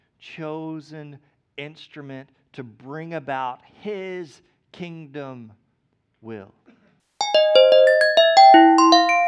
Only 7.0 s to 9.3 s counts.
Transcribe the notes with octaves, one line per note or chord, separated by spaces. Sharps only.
G#5
D#5
C5
D#5
A6
G#6
E5
G5
E4
C6
F5
D7